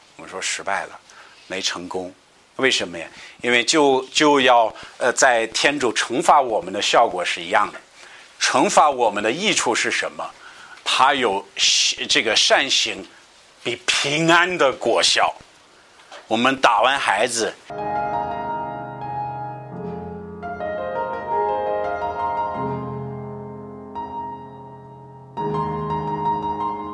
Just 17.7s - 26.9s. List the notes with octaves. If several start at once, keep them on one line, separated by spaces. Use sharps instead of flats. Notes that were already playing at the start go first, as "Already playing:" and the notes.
Already playing: C2 C3 D#3 G#3 D#5 F5
G#5
F5
A#5
A#5
G#5
F2 F3 G#3
F5
D#5
C5
A#4
A#4
G#4
C5
D#5
F5
A#5
C6
A#5
F2 C3 G#3 C6
A#5
D#2 D#3 G#3 A#5
C6
A#5
A#5
A#5
A#5
C6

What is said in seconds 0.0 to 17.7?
我们说失败了，没成功，为什么呀？因为就就要呃，在天主惩罚我们的效果是一样的，惩罚我们的益处是什么？它有这个善行比平安的果效。我们打完孩子